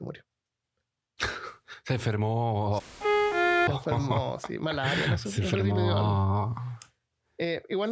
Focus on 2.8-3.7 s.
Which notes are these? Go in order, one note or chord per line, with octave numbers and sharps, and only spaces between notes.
G#4
F4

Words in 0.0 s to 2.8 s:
murió. Se enfermó.